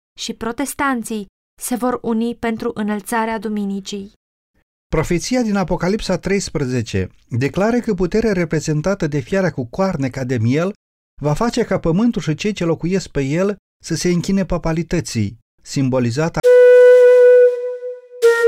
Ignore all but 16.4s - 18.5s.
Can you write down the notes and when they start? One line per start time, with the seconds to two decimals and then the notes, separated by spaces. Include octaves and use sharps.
16.44 B4
18.23 A#4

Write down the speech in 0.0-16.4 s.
și protestanții se vor uni pentru înălțarea duminicii. Profeția din Apocalipsa 13 declară că puterea reprezentată de fiara cu coarne ca de miel va face ca pământul și cei ce locuiesc pe el să se închine papalității, simbolizată